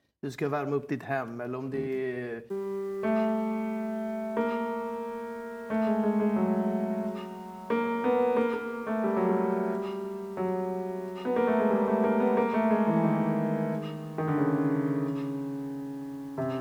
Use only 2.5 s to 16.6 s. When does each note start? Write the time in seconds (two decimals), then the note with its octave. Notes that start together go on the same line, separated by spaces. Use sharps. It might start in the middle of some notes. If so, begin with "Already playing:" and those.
Already playing: G3
3.03 A3
4.37 A#3
5.70 A3
5.87 G#3
6.03 G#3
6.20 G#3
6.36 F#3
7.70 A#3
8.04 B3
8.37 A#3
8.53 A#3
8.87 A3
9.04 G3
9.16 F#3
9.29 G3
10.37 F#3
11.25 B3
11.36 A#3
11.47 A3
11.59 G#3
11.71 G3
11.87 A3
12.04 A#3
12.20 B3
12.37 A#3
12.54 A3
12.70 G#3
12.87 E3
13.04 D#3
14.18 D#3
14.28 D3
14.38 C#3
16.38 C3